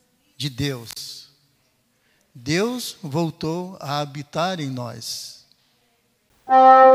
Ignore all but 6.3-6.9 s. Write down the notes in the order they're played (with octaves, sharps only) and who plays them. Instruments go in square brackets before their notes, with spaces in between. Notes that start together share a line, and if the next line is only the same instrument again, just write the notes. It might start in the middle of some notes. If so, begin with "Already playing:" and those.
[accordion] C4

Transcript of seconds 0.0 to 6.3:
de Deus. Deus voltou a habitar em nós.